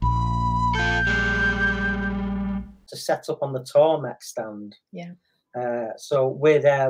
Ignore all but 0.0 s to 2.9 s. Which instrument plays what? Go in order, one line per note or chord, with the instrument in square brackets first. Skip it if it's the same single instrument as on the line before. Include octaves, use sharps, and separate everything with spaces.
[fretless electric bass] A#1 [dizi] B5
[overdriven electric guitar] F4 A4 [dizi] G6
[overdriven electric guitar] G3 G#3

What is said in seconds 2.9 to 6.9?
to set up on the Tormek's stand. Yeah. Uh, so we're there